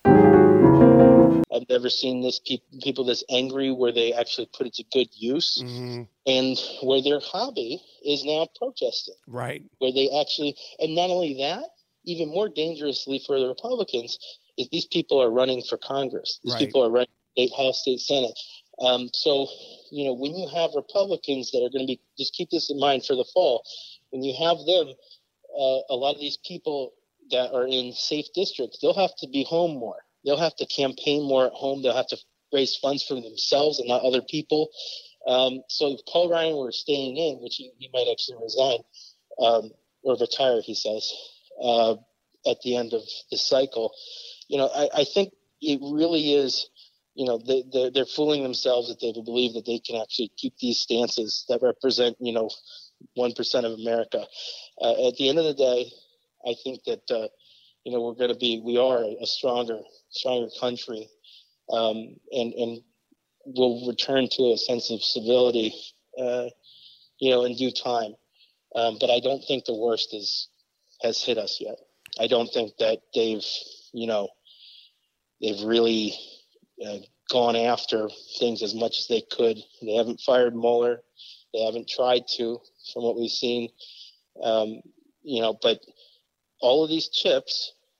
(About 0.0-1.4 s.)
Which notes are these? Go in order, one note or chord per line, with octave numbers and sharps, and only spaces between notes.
G#2 D#3 F#3 G4
G#4
F4 G4
F#4 G#4
E2 C#3 E3
A#3 C4
A#3 C4
E3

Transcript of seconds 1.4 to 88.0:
I've never seen this pe- people this angry where they actually put it to good use, hmm and where their hobby is now protesting. Right. Where they actually, and not only that, even more dangerously for the Republicans, is these people are running for Congress. These Right. people are running state House, state Senate. Um, so, you know, when you have Republicans that are going to be, just keep this in mind for the fall, when you have them, uh, a lot of these people that are in safe districts, they'll have to be home more. They'll have to campaign more at home. They'll have to raise funds for themselves and not other people. Um, so if Paul Ryan were staying in, which he, he might actually resign um, or retire, he says, uh, at the end of the cycle, you know, I, I think it really is, you know, they, they're, they're fooling themselves that they believe that they can actually keep these stances that represent, you know, 1% of America. Uh, at the end of the day, I think that, uh, you know, we're going to be, we are a stronger, stronger country. Um, and, and we'll return to a sense of civility, uh, you know, in due time. Um, but I don't think the worst is, has hit us yet. I don't think that they've, you know, they've really uh, gone after things as much as they could. They haven't fired Mueller. They haven't tried to, from what we've seen. Um, you know, but all of these chips,